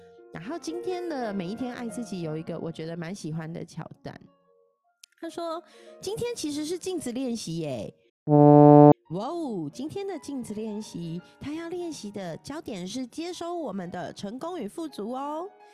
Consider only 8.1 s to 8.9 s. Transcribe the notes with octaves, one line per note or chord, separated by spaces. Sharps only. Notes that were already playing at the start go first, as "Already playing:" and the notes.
D3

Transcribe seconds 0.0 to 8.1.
然后今天的每一天爱自己有一个我觉得蛮喜欢的桥段，他说今天其实是镜子练习耶。